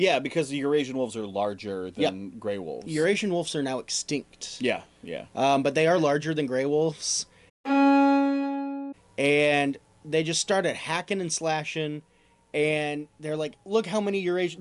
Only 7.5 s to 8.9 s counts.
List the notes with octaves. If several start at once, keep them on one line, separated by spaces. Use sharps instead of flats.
C#4 G#5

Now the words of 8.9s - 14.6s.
And they just started hacking and slashing. And they're like, look how many Eurasian.